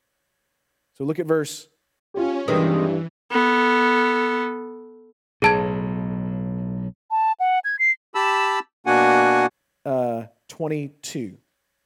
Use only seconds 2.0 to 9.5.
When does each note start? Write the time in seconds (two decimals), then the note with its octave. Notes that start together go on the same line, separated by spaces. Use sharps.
2.14 C#4 F4 G4
2.48 G2 C3 D#3 E3 G#3 B4
3.31 B3 A4
5.42 B1 A2 G#4 A5 G#6
7.11 A5
7.40 F#5
7.64 G#6
7.79 C7
8.15 G4 A5 B5 E6
8.86 B2 A#3 D4 F#4 F#5 G#5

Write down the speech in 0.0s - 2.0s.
So look at verse